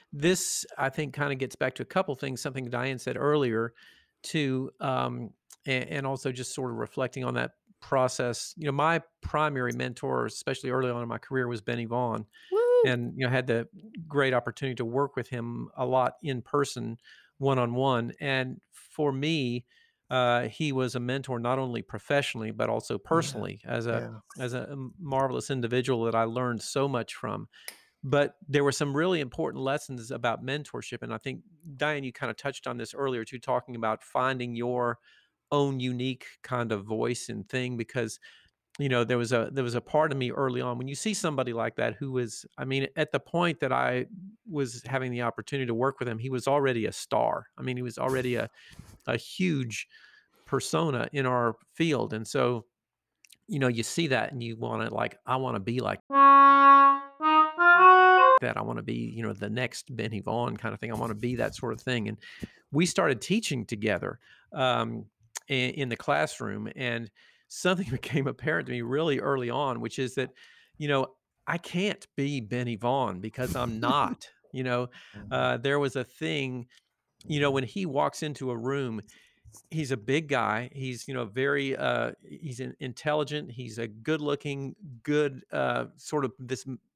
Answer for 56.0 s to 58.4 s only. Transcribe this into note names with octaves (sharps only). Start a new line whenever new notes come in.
C#4
D#4
F4
F#4
C5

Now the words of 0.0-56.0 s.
this, I think, kind of gets back to a couple things, something Diane said earlier, too, um, and, and, also just sort of reflecting on that process. You know, my primary mentor, especially early on in my career, was Benny Vaughn. Woo! And, you know, had the great opportunity to work with him a lot in person, one on one. And for me, uh, he was a mentor not only professionally but also personally yeah. as a yeah. as a marvelous individual that I learned so much from. But there were some really important lessons about mentorship, and I think Diane, you kind of touched on this earlier too, talking about finding your own unique kind of voice and thing because you know there was a there was a part of me early on when you see somebody like that who was i mean at the point that i was having the opportunity to work with him he was already a star i mean he was already a a huge persona in our field. And so you know you see that and you want to like i want to be like